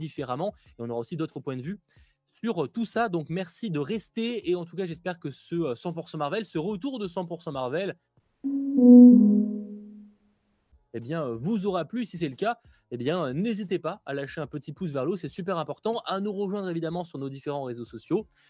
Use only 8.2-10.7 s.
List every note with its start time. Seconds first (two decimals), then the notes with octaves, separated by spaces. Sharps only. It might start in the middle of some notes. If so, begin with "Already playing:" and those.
8.44 C#4
8.77 B3
9.11 G#3